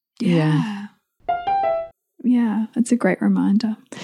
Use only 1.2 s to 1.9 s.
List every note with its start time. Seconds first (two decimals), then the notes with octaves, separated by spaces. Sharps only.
1.29 F5
1.47 G5
1.63 E5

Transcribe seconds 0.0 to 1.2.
yeah,